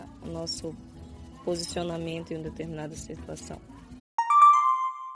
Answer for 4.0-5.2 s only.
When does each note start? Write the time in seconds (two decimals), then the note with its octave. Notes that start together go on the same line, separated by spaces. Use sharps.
4.18 A#5
4.30 D6
4.42 D6
4.53 C6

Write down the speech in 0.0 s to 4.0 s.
o nosso posicionamento em uma determinada situação.